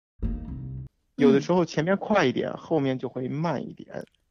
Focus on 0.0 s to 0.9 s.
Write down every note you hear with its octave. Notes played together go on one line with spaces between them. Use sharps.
A#3 D#4
C2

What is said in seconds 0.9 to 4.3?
有的时候前面快一点，后面就会慢一点。